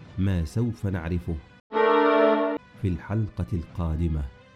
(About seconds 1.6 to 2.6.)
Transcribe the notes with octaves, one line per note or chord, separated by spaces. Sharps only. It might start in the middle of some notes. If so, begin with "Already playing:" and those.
A3 D4 A#4